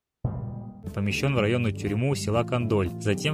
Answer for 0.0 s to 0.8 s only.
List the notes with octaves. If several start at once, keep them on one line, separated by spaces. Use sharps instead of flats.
A#2 G3 G#3